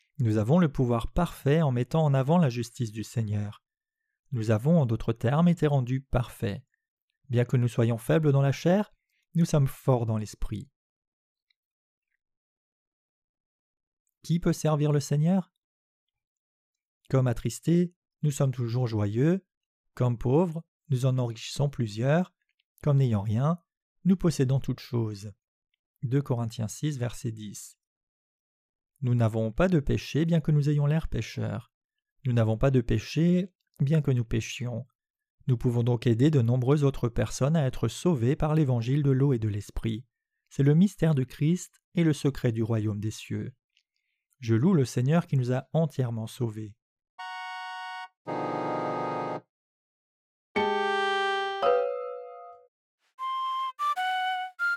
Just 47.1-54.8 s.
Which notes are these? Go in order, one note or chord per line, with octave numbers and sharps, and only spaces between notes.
F#5 A#5 C#6
B2 D3 D#3 F3 D#4 G#4
G#3 G4 A5 C#7
B4 C#5 F5 D#6 E6
C6
D6
F#5
F6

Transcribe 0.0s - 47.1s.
Nous avons le pouvoir parfait en mettant en avant la justice du Seigneur. Nous avons, en d'autres termes, été rendus parfaits. Bien que nous soyons faibles dans la chair, nous sommes forts dans l'esprit. Qui peut servir le Seigneur? Comme attristé, nous sommes toujours joyeux, comme pauvres, nous en enrichissons plusieurs, comme n'ayant rien, nous possédons toutes choses. 2 Corinthiens 6, verset 10. Nous n'avons pas de péché bien que nous ayons l'air pécheurs. Nous n'avons pas de péché bien que nous péchions. Nous pouvons donc aider de nombreuses autres personnes à être sauvées par l'évangile de l'eau et de l'esprit. C'est le mystère de Christ et le secret du royaume des cieux. Je loue le Seigneur qui nous a entièrement sauvés.